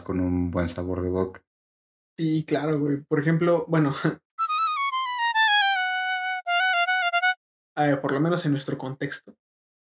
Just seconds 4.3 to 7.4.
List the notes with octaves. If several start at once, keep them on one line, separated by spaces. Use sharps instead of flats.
E6
D#6
E6
D#6
C#6
C6
B5
A#5
A5
G#5
G5
F#5
F5
F#5
F5
F#5
F5
F5
F#5